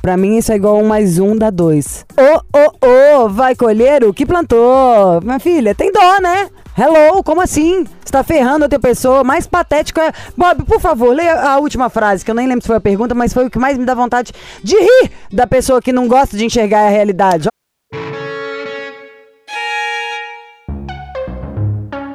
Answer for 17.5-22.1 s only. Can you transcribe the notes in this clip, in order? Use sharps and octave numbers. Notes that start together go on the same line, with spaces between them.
C#3 E3 A4
C#4
C#4
A#4 G#5
C#2
F#5
C5
B1
C#2
G#2
C#4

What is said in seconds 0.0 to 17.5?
Pra mim, isso é igual um mais um dá dois. Ô, ô, ô, vai colher o que plantou. Minha filha, tem dó, né? Hello, como assim? Você tá ferrando outra pessoa. Mais patético é. Bob, por favor, leia a última frase, que eu nem lembro se foi a pergunta, mas foi o que mais me dá vontade de rir da pessoa que não gosta de enxergar a realidade.